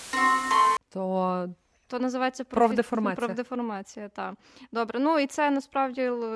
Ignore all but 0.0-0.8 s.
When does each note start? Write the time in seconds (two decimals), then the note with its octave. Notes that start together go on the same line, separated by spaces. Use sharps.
0.13 C4 F#4
0.51 A3 C6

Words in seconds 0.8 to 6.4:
То то називається профдеформація. Профдеформація, так. Добре. Ну і це насправді